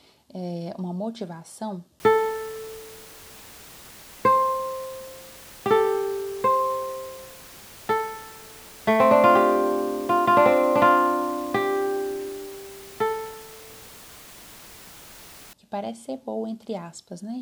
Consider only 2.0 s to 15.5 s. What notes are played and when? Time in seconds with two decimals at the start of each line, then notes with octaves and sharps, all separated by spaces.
2.05 A4
4.25 C5
5.66 G4 A4
6.44 C5
7.89 A4
8.87 A3
9.00 C4
9.11 D4
9.24 F4
9.35 G4
10.09 F4
10.27 F4
10.37 D4
10.46 C4
10.75 D4
10.82 F4
11.54 G4
13.00 A4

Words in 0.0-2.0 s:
é, uma motivação